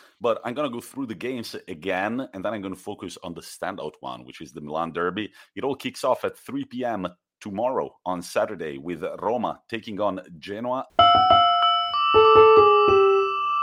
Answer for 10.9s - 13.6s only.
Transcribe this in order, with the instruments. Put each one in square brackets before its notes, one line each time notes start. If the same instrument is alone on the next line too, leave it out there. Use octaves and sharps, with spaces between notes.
[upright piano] F5 [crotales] E6
[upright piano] F#5
[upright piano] F5 [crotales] E6
[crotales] E6
D6
[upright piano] A4
[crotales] D6
[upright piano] A4
[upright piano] G#4 [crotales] D6
[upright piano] G4 [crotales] E7